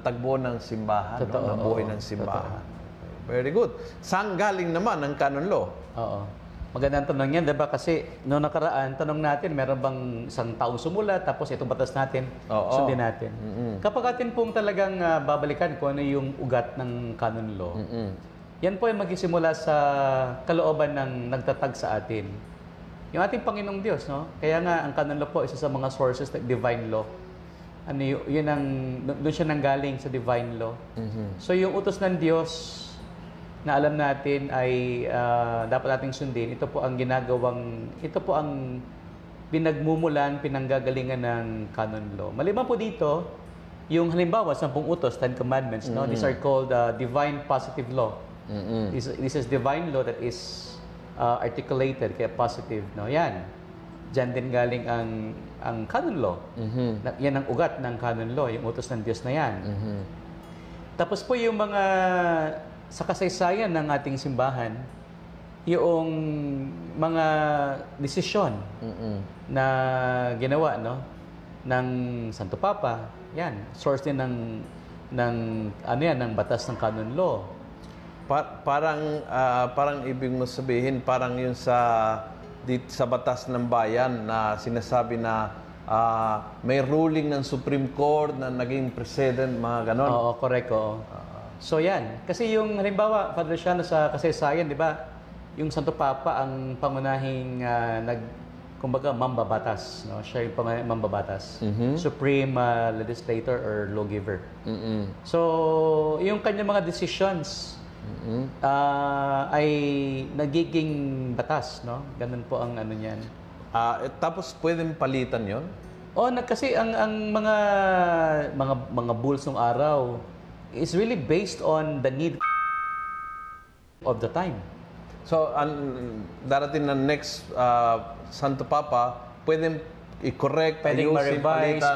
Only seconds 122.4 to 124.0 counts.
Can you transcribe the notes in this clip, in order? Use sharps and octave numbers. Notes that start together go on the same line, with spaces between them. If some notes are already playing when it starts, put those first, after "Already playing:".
D#6 E6 G6 C#7